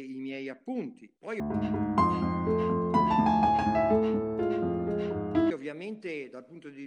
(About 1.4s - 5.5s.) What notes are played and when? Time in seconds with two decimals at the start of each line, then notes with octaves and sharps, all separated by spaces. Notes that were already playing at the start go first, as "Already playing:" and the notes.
Already playing: D2
1.50 G#2
1.74 G#2
1.98 F2 C6
2.22 F2
2.47 A3
2.70 F2
2.94 D2 B5
3.10 A5
3.18 D2
3.26 G#5
3.42 A2 G#5
3.59 G#5
3.66 A2
3.75 E5
3.90 A2 A4
4.14 A2
4.39 G#3 F4
4.63 F2
4.87 G#3
5.11 G#2
5.35 E4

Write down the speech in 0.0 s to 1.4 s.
i miei appunti. Poi